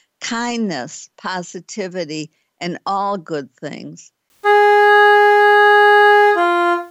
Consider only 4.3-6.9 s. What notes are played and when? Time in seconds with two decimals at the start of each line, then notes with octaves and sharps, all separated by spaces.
4.45 G#4
6.36 F4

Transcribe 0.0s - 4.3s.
kindness, positivity, and all good things